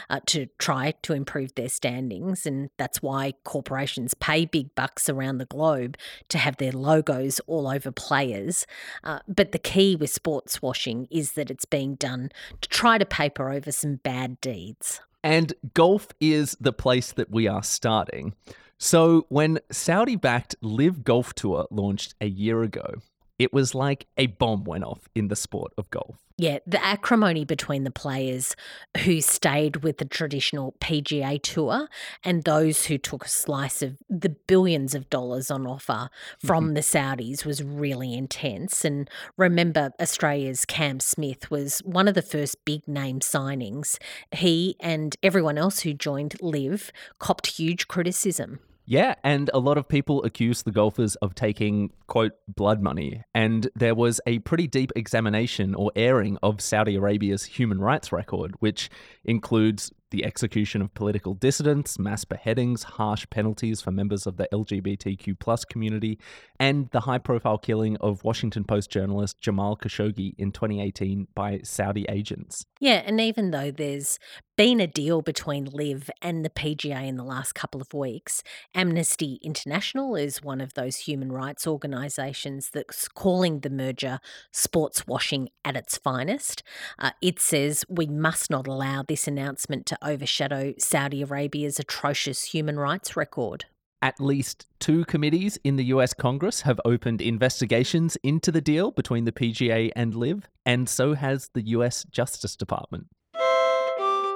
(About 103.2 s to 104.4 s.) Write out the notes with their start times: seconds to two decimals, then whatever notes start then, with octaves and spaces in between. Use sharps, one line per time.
103.35 C5 E5
103.98 G4 D6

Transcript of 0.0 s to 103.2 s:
uh, to try to improve their standings. And that's why corporations pay big bucks around the globe to have their logos all over players. Uh, but the key with sports washing is that it's being done to try to paper over some bad deeds. And golf is the place that we are starting. So, when Saudi backed LIV Golf Tour launched a year ago, it was like a bomb went off in the sport of golf. Yeah, the acrimony between the players who stayed with the traditional PGA Tour and those who took a slice of the billions of dollars on offer from mm-hmm. the Saudis was really intense. And remember, Australia's Cam Smith was one of the first big name signings. He and everyone else who joined LIV copped huge criticism. Yeah, and a lot of people accuse the golfers of taking, quote, blood money. And there was a pretty deep examination or airing of Saudi Arabia's human rights record, which includes the execution of political dissidents, mass beheadings, harsh penalties for members of the LGBTQ plus community, and the high-profile killing of Washington Post journalist Jamal Khashoggi in 2018 by Saudi agents. Yeah, and even though there's been a deal between LIV and the PGA in the last couple of weeks, Amnesty International is one of those human rights organisations that's calling the merger sports washing at its finest. Uh, it says we must not allow this announcement to overshadow Saudi Arabia's atrocious human rights record. At least two committees in the US Congress have opened investigations into the deal between the PGA and LIV, and so has the US Justice Department.